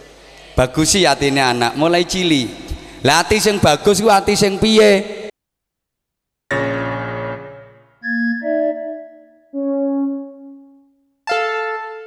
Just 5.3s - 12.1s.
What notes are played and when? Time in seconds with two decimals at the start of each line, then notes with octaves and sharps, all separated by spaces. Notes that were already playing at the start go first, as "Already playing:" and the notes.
6.51 A#1 A#2 C#3 C#5 A6 A#6
8.03 A#3 G#6 A6
8.43 D#4 D5 E5
9.53 C#4
11.27 A4 F5 A5